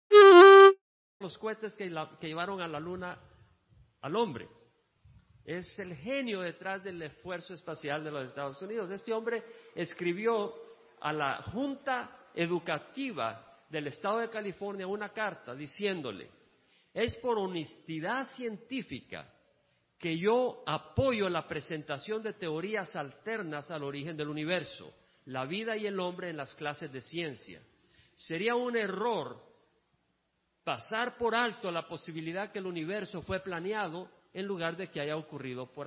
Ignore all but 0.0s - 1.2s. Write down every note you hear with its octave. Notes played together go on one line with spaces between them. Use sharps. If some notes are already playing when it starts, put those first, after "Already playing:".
G#4
G4
F4
G4